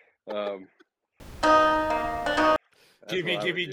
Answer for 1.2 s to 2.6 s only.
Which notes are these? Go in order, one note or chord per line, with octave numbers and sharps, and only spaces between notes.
B2 D#4
A#3
D4
B2 D#4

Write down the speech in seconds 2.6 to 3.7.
Give me, give me, do.